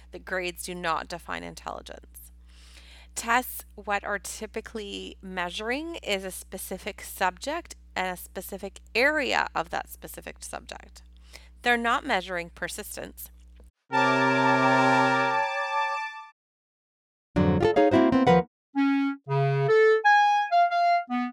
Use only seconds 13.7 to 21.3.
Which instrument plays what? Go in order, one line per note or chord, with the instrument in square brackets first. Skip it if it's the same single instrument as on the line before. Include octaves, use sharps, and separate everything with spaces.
[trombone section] C3 [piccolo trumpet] A#4 [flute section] C#5 G5 A#5 [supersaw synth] A5 D6
[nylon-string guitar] F2 G#2 D3 F#3 D4
F4 G4 A4
D#4 G#4 C#5 F5
A#3 C4 E4 F#4 C5
B3 C4
D#2 E3 F3 A#4 B4 F#5
[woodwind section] C#4
C#3
A4
G#5
F5
F5
B3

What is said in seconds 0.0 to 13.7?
that grades do not define intelligence. Tests what are typically measuring is a specific subject and a specific area of that specific subject they're not measuring persistence.